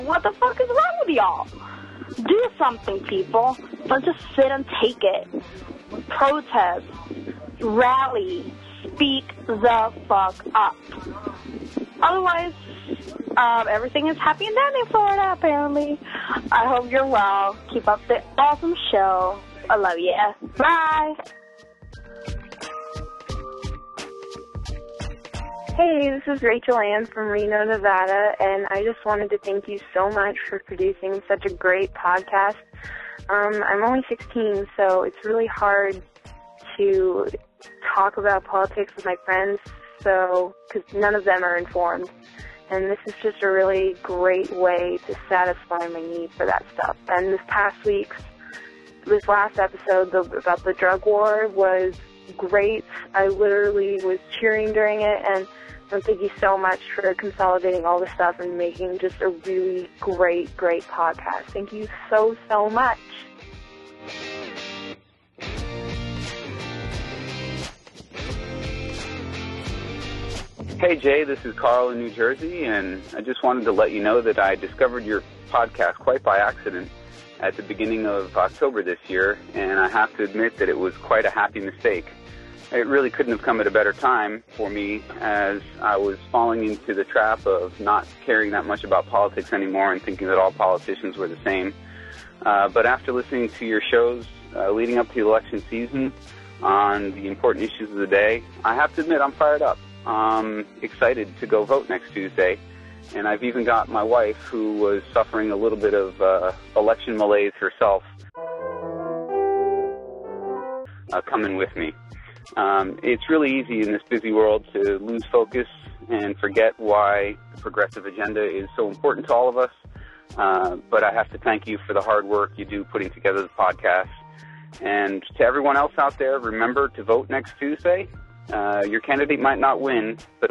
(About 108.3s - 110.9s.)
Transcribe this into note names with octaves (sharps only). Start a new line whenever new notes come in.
E3 B4
B4
F2 C5
B4
E3
F4
B3
E2 G4
E2
C2
B2
G2 A4
G4
C4
B4